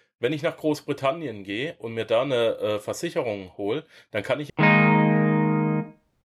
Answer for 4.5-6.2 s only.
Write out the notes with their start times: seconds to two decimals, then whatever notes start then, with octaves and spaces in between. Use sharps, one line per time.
4.59 D#3 G#3 A#3 D#4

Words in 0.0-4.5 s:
Wenn ich nach Großbritannien gehe und mir da eine äh, Versicherung hole, dann kann ich